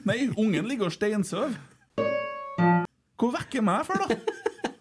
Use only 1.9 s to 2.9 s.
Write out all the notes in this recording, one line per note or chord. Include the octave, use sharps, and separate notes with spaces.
C#5
F3